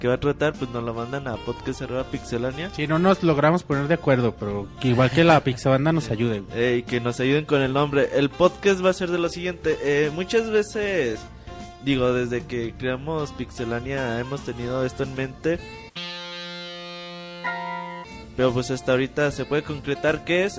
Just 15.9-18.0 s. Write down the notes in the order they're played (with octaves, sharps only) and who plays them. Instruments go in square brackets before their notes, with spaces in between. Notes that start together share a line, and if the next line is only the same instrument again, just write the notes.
[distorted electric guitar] F3
[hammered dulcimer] F5 A#5 B5